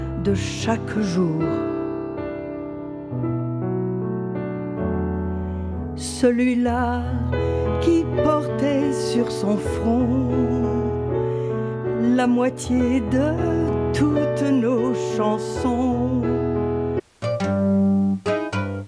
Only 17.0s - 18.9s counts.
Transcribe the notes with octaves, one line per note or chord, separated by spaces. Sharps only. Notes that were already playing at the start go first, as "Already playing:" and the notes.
A#2 D5
G2 G3
D#4 E4 G#4
G2 A#4 B4